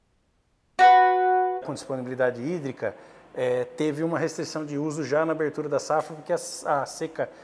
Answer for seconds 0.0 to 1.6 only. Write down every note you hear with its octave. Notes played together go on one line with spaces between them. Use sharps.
F#4 B4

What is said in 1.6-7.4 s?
com disponibilidade hídrica, é, teve uma restrição de uso já na abertura da safra, porque a, a seca